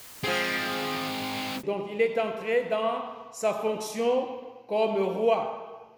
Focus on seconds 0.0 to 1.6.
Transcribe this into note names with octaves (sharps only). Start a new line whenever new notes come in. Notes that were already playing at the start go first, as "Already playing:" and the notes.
F3 G#3 C4 G#4